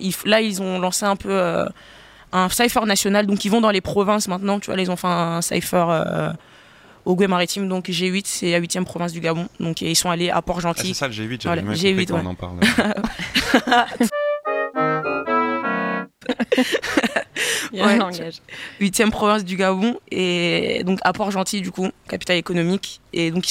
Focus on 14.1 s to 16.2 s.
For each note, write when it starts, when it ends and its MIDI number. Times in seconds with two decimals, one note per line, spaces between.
14.12 14.34 74
14.46 14.64 61
14.46 14.64 68
14.46 14.64 70
14.46 14.64 75
14.76 14.97 51
14.76 14.97 60
15.03 15.19 41
15.03 15.19 50
15.03 15.19 61
15.03 15.19 67
15.03 15.19 87
15.03 15.19 89
15.27 15.56 45
15.27 15.56 59
15.27 15.56 64
15.64 15.99 51
15.64 15.99 53
15.64 15.99 54
15.64 15.99 57
15.64 15.99 59
15.64 15.99 61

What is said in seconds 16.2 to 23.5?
Il y a Ouais. un langage. huitième province du Gabon et donc à Port-Gentil du coup capitale économique et donc ils